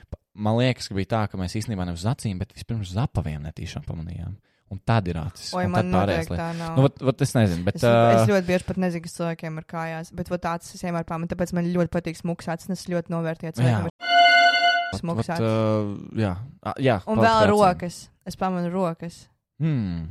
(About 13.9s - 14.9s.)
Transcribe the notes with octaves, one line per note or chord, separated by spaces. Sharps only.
F5 F#6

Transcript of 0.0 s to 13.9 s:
man liekas, ka bija tā, ka mēs īstenībā nevis uz acīm, bet vispirms uz apaviem netīšām pamanījām. Un tad ir acis. Oi, man tā nav. Nu, vat, vat es nezinu, bet. Es, uh, es ļoti bieži pat nezinu, kas cilvēkiem ir kājās, bet vat tāds es vienmēr pamanu, tāpēc man ļoti patīk smuks acis, un es ļoti novērtēju jā, cilvēkiem ar